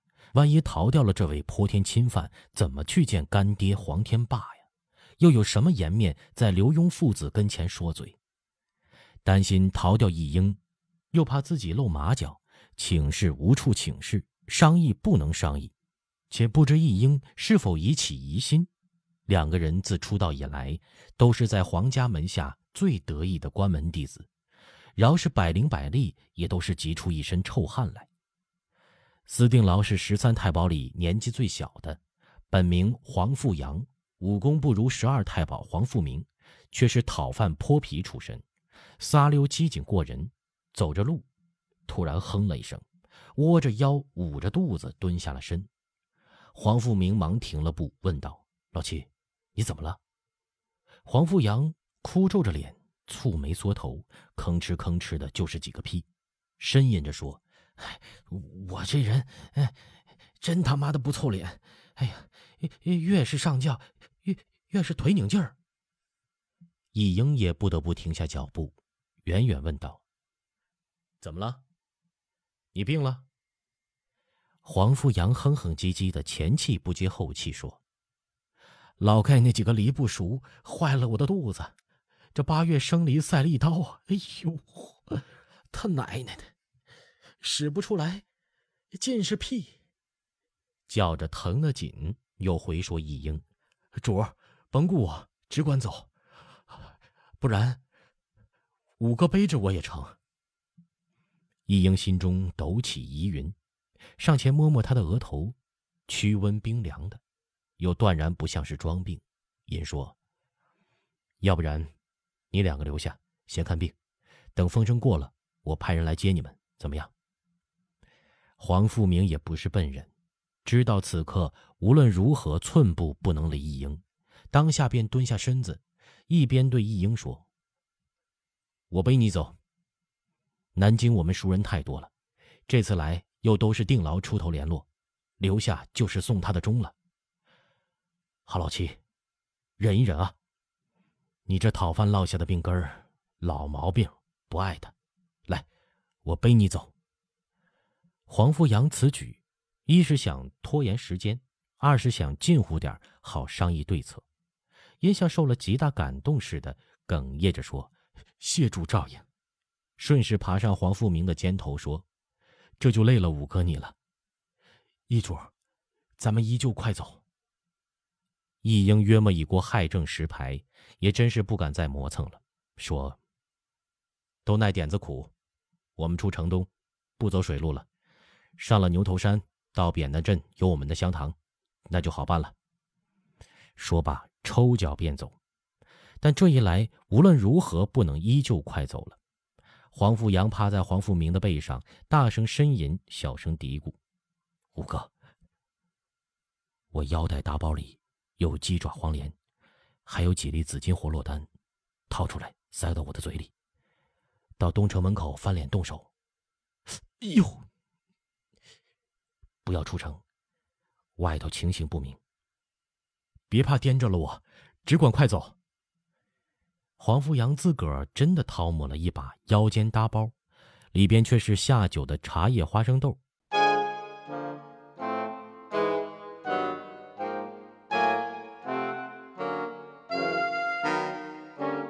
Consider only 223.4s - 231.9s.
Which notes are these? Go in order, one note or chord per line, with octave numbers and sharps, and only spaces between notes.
D3 F3 G#3 G#5
D3 F3 A#3
A2 F3 A3 C4
G#2 E3 G#3
G2 D#3 F#3 B3 F#5
G#2 F3 A#3 G5
A2 F#3 A#3 G#5
C3 F3 A3 C4 F#5
D3 F#3 A#3 C#4
F#2 C#3 E3 F5
D#3 F#3 B3
D3 G3 A#3 C#4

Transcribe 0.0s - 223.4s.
万一逃掉了这位泼天侵犯，怎么去见干爹黄天霸呀？又有什么颜面在刘墉父子跟前说嘴？担心逃掉一英，又怕自己露马脚，请示无处请示，商议不能商议，且不知一英是否已起疑心。两个人自出道以来，都是在皇家门下最得意的关门弟子，饶是百灵百利，也都是急出一身臭汗来。司定牢是十三太保里年纪最小的，本名黄富阳，武功不如十二太保黄富明，却是讨饭泼皮出身，撒溜机警过人。走着路，突然哼了一声，窝着腰，捂着肚子蹲下了身。黄富明忙停了步，问道：“老七，你怎么了？”黄富阳哭皱着脸，蹙眉缩头，吭哧吭哧的就是几个屁，呻吟着说。哎，我这人，哎，真他妈的不凑脸！哎呀，越是上轿，越是腿拧劲儿。易英也不得不停下脚步，远远问道：“怎么了？你病了？”黄富阳哼哼唧唧的，前气不接后气说：“老盖那几个梨不熟，坏了我的肚子。这八月生梨赛了一刀，哎呦，他奶奶的！”使不出来，尽是屁。叫着疼得紧，又回说一英：“主儿，甭顾我，只管走，不然五哥背着我也成。”一英心中抖起疑云，上前摸摸他的额头，驱温冰凉的，又断然不像是装病，因说：“要不然，你两个留下先看病，等风声过了，我派人来接你们，怎么样？”黄富明也不是笨人，知道此刻无论如何寸步不能离一英，当下便蹲下身子，一边对易英说：“我背你走。南京我们熟人太多了，这次来又都是定牢出头联络，留下就是送他的终了。好老七，忍一忍啊！你这讨饭落下的病根儿，老毛病，不爱他。来，我背你走。”黄富阳此举，一是想拖延时间，二是想近乎点好商议对策。也像受了极大感动似的，哽咽着说：“谢主照应。”顺势爬上黄富明的肩头说：“这就累了五哥你了。”易主，咱们依旧快走。一英约莫已过亥正时牌，也真是不敢再磨蹭了，说：“都耐点子苦，我们出城东，不走水路了。”上了牛头山，到扁担镇有我们的香堂，那就好办了。说罢，抽脚便走。但这一来，无论如何不能依旧快走了。黄富阳趴在黄富明的背上，大声呻吟，小声嘀咕：“五哥，我腰带大包里有鸡爪黄连，还有几粒紫金活络丹，掏出来塞到我的嘴里。到东城门口翻脸动手。”哎呦！不要出城，外头情形不明。别怕颠着了我，只管快走。黄富阳自个儿真的掏摸了一把腰间大包，里边却是下酒的茶叶花生豆，